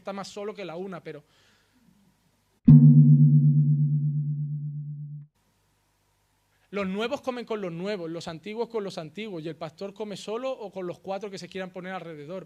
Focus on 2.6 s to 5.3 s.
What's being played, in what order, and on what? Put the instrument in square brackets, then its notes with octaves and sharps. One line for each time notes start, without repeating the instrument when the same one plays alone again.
[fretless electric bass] D3 D#3 A#3 B3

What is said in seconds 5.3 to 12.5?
los nuevos comen con los nuevos, los antiguos con los antiguos y el pastor come solo o con los cuatro que se quieran poner alrededor,